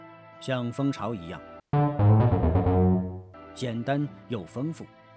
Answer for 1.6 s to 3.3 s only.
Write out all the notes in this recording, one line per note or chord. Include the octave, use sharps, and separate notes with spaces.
D3
G#2
A2
B2
F#2
E2
F#2
F#2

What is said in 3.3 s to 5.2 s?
简单又丰富，